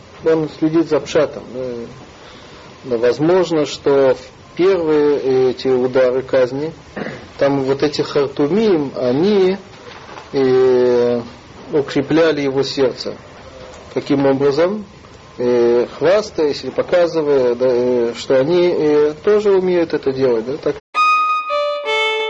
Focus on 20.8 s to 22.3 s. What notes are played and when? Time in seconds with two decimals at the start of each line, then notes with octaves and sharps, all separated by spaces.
20.95 D#6
21.49 D5
21.86 A4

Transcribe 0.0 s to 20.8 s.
Он следит за пшатом. Да. Возможно, что первые эти удары казни, там вот эти хартумим, они э, укрепляли его сердце. Каким образом? Э, хвастаясь или показывая, да, э, что они э, тоже умеют это делать, да, так